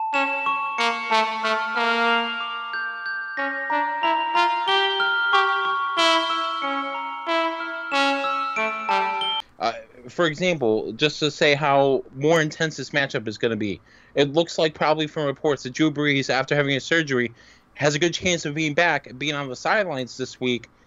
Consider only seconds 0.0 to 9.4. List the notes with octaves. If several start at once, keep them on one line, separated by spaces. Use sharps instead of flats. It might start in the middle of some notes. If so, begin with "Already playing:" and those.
Already playing: A5
C#4 E7
C#6
A#3 C#7
A3 A5
A3 F6
A#3 F6
F7
D6
G6
G6
C#4 A#6
D4 A#5
E4 A#5
F4 A#5
G4 G7
F6
G4 C#6
C#6
E4 G7
E6
C#4 C#7
A#5
E4 G7
F6
C#4 E7
E6
A3 D7
G3 A5
G7